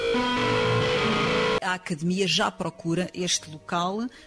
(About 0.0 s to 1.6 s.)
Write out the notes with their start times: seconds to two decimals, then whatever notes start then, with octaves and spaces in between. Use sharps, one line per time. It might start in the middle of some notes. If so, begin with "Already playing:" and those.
Already playing: A#4 C5
0.14 B3
0.36 A#2 A4 B4
0.59 A#2
0.81 C#3 A4 B4
0.96 G#4 A#4
1.04 A3
1.11 G#4 A#4
1.25 C#3 A4 B4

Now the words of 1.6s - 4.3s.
a academia já procura este local